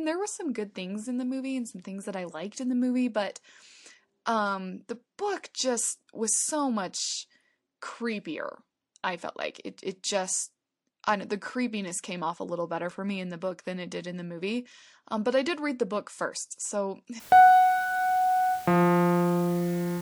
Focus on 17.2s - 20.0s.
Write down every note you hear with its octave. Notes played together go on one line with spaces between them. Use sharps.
F#5
F3